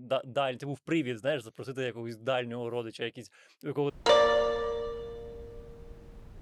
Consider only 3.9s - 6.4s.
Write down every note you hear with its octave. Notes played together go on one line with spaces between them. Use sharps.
A#3 D5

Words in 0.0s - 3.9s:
да- даль. Ти був привід, знаєш, запросити якогось дальнього родича, якийсь, у якого